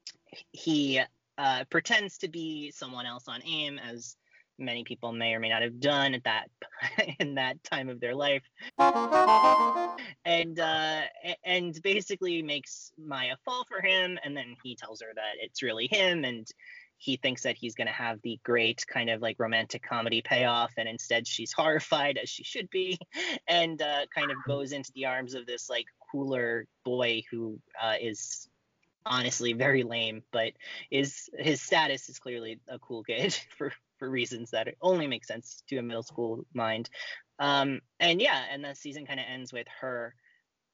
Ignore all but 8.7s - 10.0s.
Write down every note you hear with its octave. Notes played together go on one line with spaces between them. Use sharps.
C#4 F4
A#3
D#4 F#4
A3 C6
C4 D#4
A#3
F4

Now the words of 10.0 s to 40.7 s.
and uh, and basically makes Maya fall for him, and then he tells her that it's really him, and he thinks that he's going to have the great kind of like romantic comedy payoff and instead she's horrified as she should be and uh, kind of goes into the arms of this like cooler boy who uh, is honestly very lame but is his status is clearly a cool kid for for reasons that only make sense to a middle school mind. Um, and yeah and the season kind of ends with her